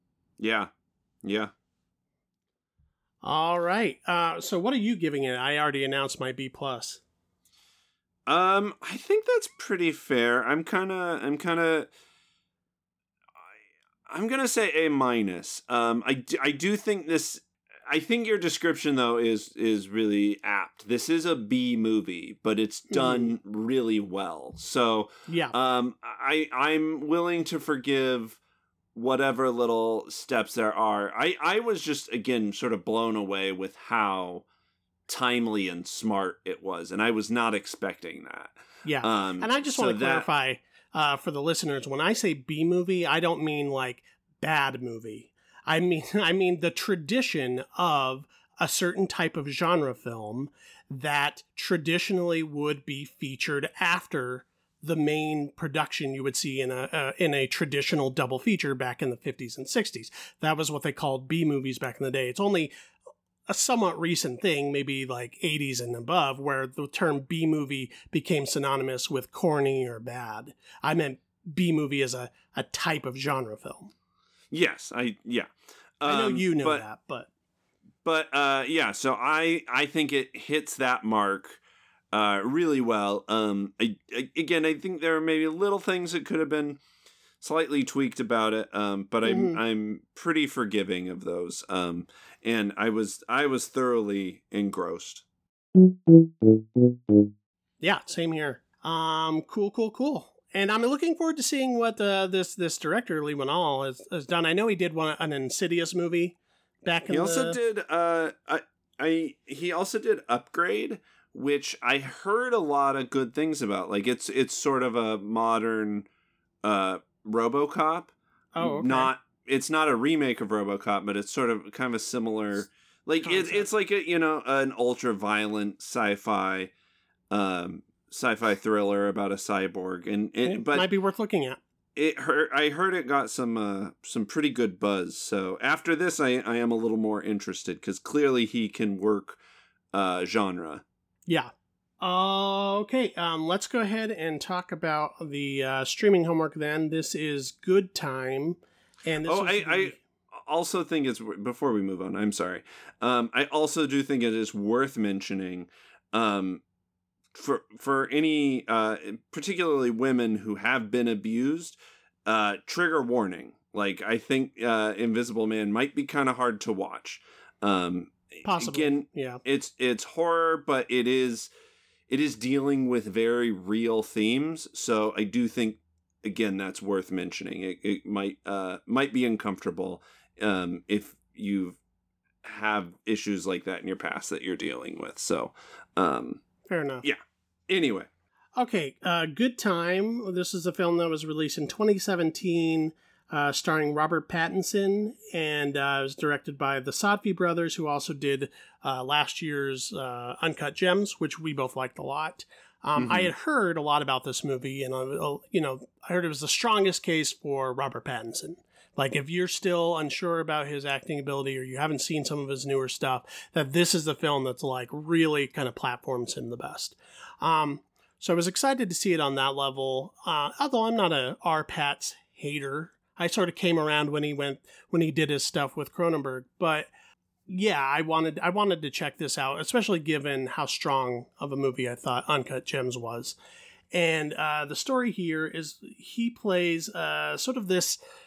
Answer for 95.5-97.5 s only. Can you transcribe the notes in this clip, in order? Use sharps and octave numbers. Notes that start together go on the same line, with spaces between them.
F#3
E3
A2
B2
G#2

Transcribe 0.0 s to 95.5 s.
Yeah, yeah. All right, uh, so what are you giving it? I already announced my B plus. Um, I think that's pretty fair. I'm kind of, I'm kind of, I'm gonna say A minus. Um, I, d- I do think this. I think your description though is is really apt. This is a B movie, but it's done really well. So, Yeah, um, I I'm willing to forgive whatever little steps there are. I I was just again sort of blown away with how timely and smart it was, and I was not expecting that. yeah. Um, And I just so want to that- clarify uh, for the listeners: when I say B movie, I don't mean like bad movie. I mean I mean the tradition of a certain type of genre film that traditionally would be featured after the main production you would see in a uh, in a traditional double feature back in the 50s and 60s. That was what they called B movies back in the day. It's only a somewhat recent thing, maybe like 80s and above, where the term B movie became synonymous with corny or bad. I meant B movie as a, a type of genre film. Yes, I yeah. I know Um, you know but, that, but but uh, yeah. So I I think it hits that mark uh, really well. Um, I, I, again, I think there are maybe little things that could have been slightly tweaked about it, um, but I'm Mhm. I'm pretty forgiving of those. Um, and I was I was thoroughly engrossed.